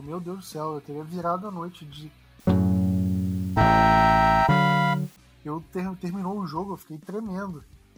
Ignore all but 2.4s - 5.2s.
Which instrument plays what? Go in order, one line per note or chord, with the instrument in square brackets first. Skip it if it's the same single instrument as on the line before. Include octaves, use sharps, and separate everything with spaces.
[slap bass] F#2 A2 F#3
[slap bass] A1 A2 [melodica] E5 G5 A#5
[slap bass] D3 F#3 [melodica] F5 B5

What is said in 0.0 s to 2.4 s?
meu Deus do céu, eu teria virado a noite de.